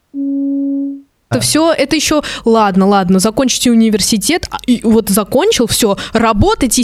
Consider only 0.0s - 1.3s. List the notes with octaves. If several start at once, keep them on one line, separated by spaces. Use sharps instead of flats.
C#4